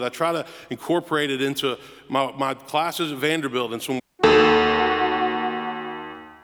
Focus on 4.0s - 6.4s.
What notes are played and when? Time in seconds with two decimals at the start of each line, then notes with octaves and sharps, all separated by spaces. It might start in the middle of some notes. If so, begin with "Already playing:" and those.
4.23 D#2 F#4 A4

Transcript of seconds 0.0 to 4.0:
I try to incorporate it into my, my classes at Vanderbilt and some